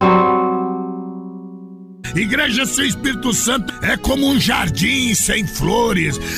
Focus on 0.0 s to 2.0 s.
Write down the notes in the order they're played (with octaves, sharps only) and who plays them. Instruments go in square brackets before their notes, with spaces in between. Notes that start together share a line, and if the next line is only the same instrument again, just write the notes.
[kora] F#3 G3 C4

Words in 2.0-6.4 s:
Igreja sem Espírito Santo é como um jardim sem flores